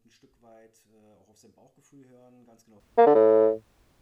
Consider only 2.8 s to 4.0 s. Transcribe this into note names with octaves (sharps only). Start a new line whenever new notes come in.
A#3
D3
A2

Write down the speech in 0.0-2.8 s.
ein Stück weit äh, auch auf sein Bauchgefühl hören, ganz genau